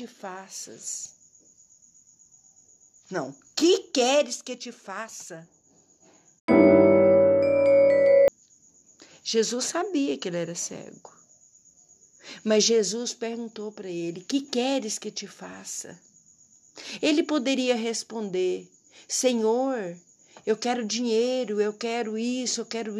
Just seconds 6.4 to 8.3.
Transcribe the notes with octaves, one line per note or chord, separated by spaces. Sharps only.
G2 D#3 G3 B3 E4 C#5
D5
C#5
B4
C5